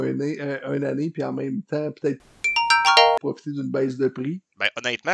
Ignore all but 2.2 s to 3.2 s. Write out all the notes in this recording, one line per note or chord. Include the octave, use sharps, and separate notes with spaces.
D7
A#5
A#5 E6 G6 D7
G5 A#5 C#6 F6
A#4 D#5 F5 G5 A#5